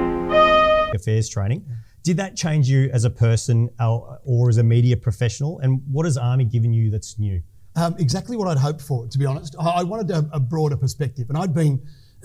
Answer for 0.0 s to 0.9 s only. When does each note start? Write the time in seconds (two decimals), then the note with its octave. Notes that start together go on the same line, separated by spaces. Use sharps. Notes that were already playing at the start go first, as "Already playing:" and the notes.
Already playing: F3 G#3 C4
0.32 D#5